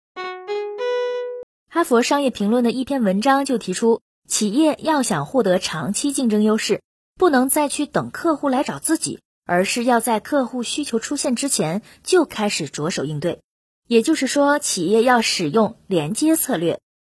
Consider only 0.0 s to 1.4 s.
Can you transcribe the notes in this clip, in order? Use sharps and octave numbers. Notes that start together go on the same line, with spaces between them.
F#4
G#4
B4